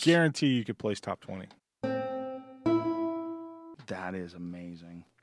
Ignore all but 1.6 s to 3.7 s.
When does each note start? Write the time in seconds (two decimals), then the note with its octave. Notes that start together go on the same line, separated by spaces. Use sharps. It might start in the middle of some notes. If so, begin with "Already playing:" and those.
1.83 C4
2.66 E4